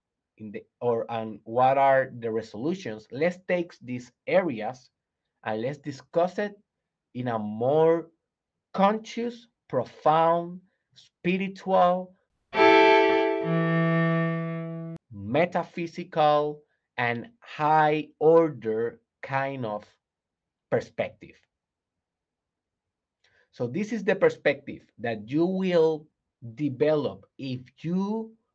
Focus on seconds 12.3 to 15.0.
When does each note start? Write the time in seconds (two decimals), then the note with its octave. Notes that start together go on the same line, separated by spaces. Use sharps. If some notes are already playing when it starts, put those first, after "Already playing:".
12.54 E4 G4 A4
13.43 E3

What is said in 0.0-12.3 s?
in the, or and what are the resolutions? Let's take these areas and let's discuss it in a more conscious, profound, spiritual,